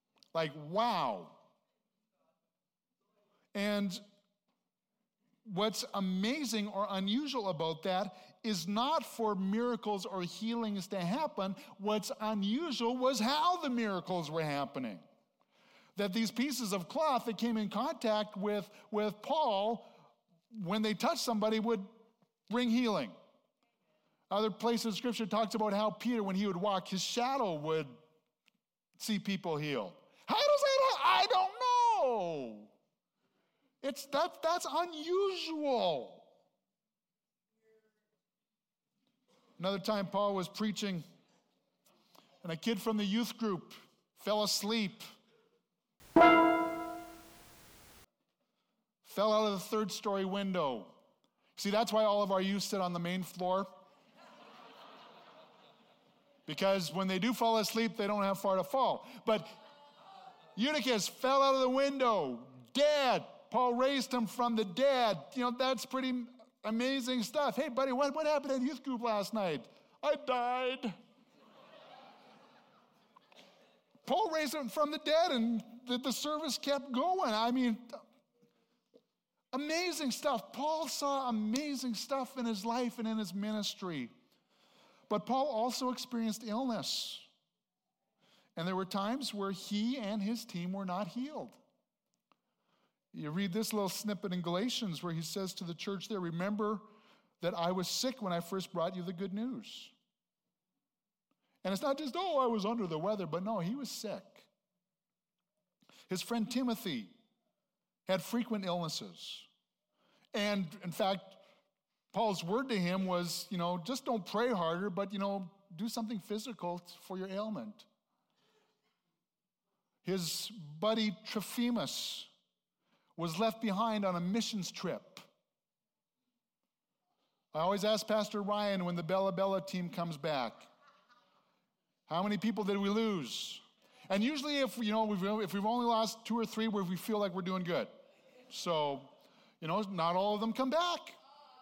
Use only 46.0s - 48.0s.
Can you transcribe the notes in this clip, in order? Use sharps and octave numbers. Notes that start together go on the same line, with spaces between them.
E4 F5